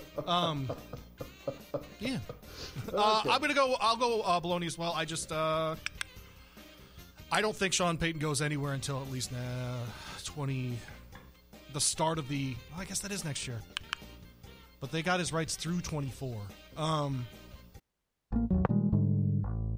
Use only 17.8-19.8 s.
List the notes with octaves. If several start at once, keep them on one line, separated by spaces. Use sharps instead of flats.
A1 A#3
A1 D#2 F#3
A#2 D#3 G3 G#3
G#2 D3 G3
A1